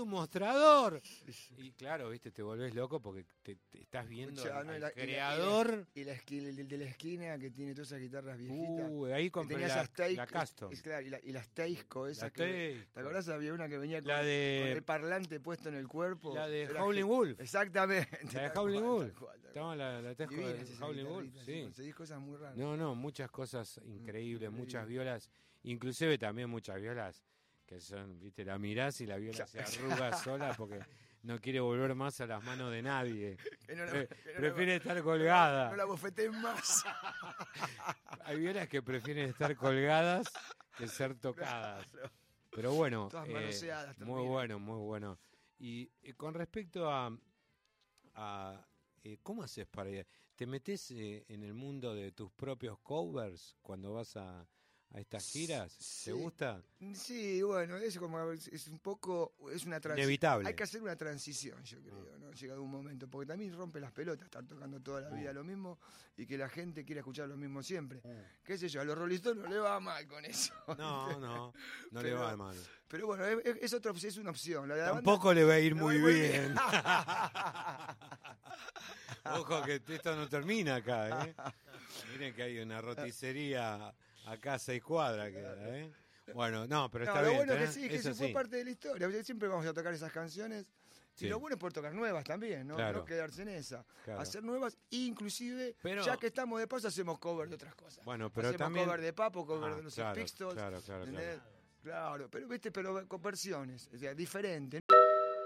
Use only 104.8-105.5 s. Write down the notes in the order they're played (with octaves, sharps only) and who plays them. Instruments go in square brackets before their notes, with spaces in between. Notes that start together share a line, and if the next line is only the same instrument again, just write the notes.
[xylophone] G4 B4 D#5 E6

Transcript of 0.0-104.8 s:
un mostrador. Y claro, viste, te volvés loco porque te, te estás viendo Escuchá, al, no, y al la- y la- creador. Y la esquina, el de la esquina que tiene todas esas guitarras viejitas. Uh, ahí compré la, Teisco, la custom. es claro, y, la- y las Teisco, esas que. Teisco. ¿Te acordás? Había una que venía con, La de- con el parlante puesto en el cuerpo. La de Era Howlin' ge- Wolf. Exactamente. La de tal Howlin' cual, Wolf. cual. la, la Divinas de esas Howlin' Wolf, sí. Conseguís cosas muy raras. No, no, muchas cosas Mm, increíbles, muchas violas, inclusive también muchas violas que son, viste, la mirás y la viola se arruga sola porque no quiere volver más a las manos de nadie. Que no la- Pre- que no la- prefiere estar colgada. No la bofeteen más. Hay violas que prefieren estar colgadas que ser tocadas. Pero bueno, eh, muy bueno, muy bueno. Y eh, con respecto a, a, eh, ¿cómo haces para ir? ¿Te metes eh, en el mundo de tus propios covers cuando vas a, a estas giras? Sí. ¿Te gusta? Sí, bueno, es como es un poco es una transición. Inevitable. Hay que hacer una transición, yo creo, ¿no? Llegado un momento, porque también rompe las pelotas estar tocando toda la vida lo mismo y que la gente quiera escuchar lo mismo siempre. ¿Qué sé yo? A los Rolling Stones no le va mal con eso. No, no, no le va mal. Pero bueno, es, es- otra, es una opción. La de la banda- Tampoco le va a ir muy va bien. Ojo que esto no termina acá, ¿eh? Miren que hay una roticería acá seis cuadras. queda, ¿eh? Bueno, no, pero No, está lo bien. bueno es que sí, que eso eso fue sí. parte de la historia. Siempre vamos a tocar esas canciones. Sí. Y lo bueno es poder tocar nuevas también, ¿no? Claro. No quedarse en esa. Claro. Hacer nuevas, inclusive, Pero- ya que estamos de paso, hacemos cover de otras cosas. Bueno, pero hacemos también- cover de Papo, cover Ah, de los claro, Pistols. claro, claro, ¿entendés? Claro, pero viste, pero con versiones, o sea, diferente,